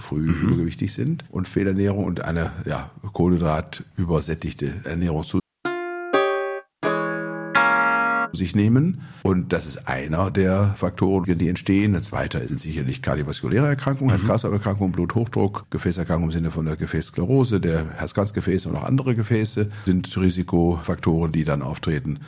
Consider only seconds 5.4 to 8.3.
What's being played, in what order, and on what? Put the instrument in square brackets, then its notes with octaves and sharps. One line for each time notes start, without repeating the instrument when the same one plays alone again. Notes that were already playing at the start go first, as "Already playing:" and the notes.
[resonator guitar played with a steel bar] F4
G4 C#5 D#5
E3 G#3 C#5
[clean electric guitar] A#3 C#4